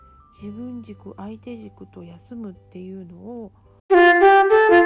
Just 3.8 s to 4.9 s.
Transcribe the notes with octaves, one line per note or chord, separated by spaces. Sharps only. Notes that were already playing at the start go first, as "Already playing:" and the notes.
G4
F4
G4
A4
F4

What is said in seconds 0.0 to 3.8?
自分軸相手軸と休むっていうのを